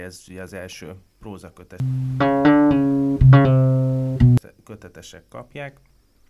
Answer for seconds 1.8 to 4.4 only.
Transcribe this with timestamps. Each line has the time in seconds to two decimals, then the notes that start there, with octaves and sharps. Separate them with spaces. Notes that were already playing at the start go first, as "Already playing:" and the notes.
Already playing: C3
2.20 C#3
2.45 D3
2.71 C#3
3.21 C3
3.33 C#3
3.45 C3
4.20 B2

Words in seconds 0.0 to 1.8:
Ez az első próza